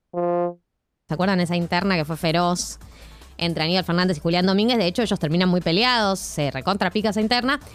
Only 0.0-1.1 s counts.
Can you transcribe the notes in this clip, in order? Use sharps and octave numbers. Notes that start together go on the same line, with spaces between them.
F3